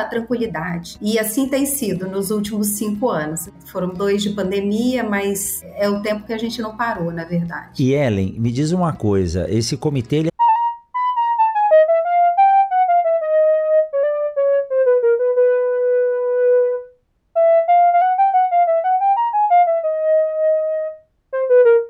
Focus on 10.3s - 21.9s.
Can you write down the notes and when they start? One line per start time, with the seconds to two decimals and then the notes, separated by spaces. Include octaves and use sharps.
10.39 A#5
10.48 A5
10.56 A#5
10.94 B5
11.16 A#5
11.38 A5
11.55 G#5
11.71 D#5
11.88 E5
12.05 F5
12.37 G5
12.71 F#5
12.88 F5
13.04 E5
13.21 D#5
13.93 C#5
14.03 D5
14.36 C#5
14.70 C5
14.86 B4
15.03 A#4
15.19 B4
15.36 B4
17.35 E5
17.68 F5
17.93 F5
18.02 F#5
18.18 G5
18.34 F#5
18.51 F5
18.67 E5
18.84 F#5
19.01 G5
19.17 A#5
19.33 G#5
19.50 F5
19.67 E5
19.83 D#5
21.33 C5
21.50 B4
21.65 A#4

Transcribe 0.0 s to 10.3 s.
tranquilidade. E assim tem sido nos últimos cinco anos. Foram dois de pandemia, mas é o tempo que a gente não parou, na verdade. E Ellen, me diz uma coisa: esse comitê ele